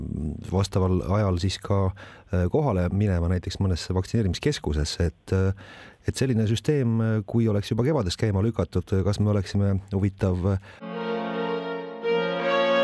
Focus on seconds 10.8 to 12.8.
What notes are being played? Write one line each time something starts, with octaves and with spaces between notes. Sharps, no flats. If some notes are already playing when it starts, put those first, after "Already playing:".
Already playing: F3 A3 C#4
A#4
A#4
F3 A#3 C#4 A#4
C#5